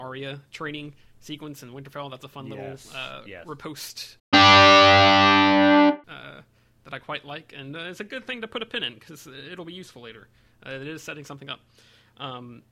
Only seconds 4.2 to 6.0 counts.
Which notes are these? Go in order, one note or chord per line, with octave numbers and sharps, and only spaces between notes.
D4 G4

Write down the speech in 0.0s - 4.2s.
Arya training sequence in Winterfell. That's a fun Yes, little uh, yes. repost